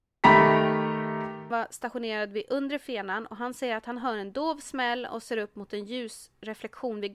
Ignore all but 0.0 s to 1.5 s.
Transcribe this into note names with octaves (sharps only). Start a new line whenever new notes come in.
D#3 A3 G4 A#5 B5 B6